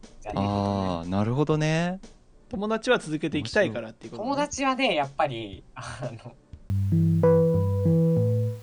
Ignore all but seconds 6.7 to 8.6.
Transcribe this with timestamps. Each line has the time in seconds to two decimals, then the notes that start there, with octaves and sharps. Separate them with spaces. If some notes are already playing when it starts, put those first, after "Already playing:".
Already playing: G2
6.92 E3
7.23 E3 B4
7.54 G2
7.85 E3
8.17 A2